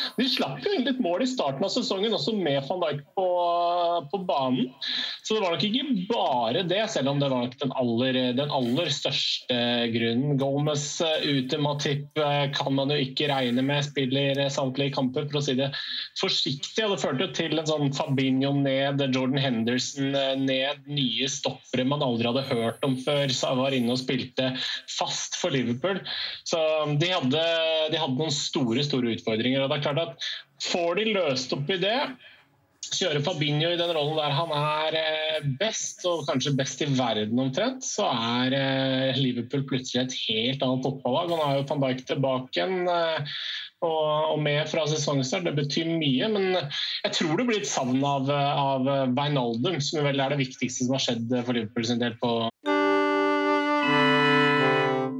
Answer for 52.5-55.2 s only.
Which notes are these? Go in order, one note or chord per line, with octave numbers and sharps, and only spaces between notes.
D4 G4 G#5
D3 C4 B5
C3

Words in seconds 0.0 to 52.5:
De slapp jo inn litt mål i starten av sesongen, også med van Dijk på, på, banen. Så det var nok ikke bare det, selv om det var nok den aller, den aller største grunnen. Gomez uh, ute, Matip uh, kan man jo ikke regne med spiller samtlige kamper, for å si det forsiktig. og Det førte til en sånn Fabinho ned, Jordan Henderson ned, nye stoppere man aldri hadde hørt om før. Så var inne og spilte fast for Liverpool. Så um, de hadde, de hadde noen store store utfordringer. og det er klart at Får de løst opp i det, kjøre Fabinho i den rollen der han er eh, best, og kanskje best i verden omtrent, så er eh, Liverpool plutselig et helt annet fotballag. Han har jo Van Dijk tilbake igjen eh, og med fra sesongstart. Det betyr mye, men jeg tror det blir et savn av, av Beinaldum, som vel er det viktigste som har skjedd for Liverpool sin del på,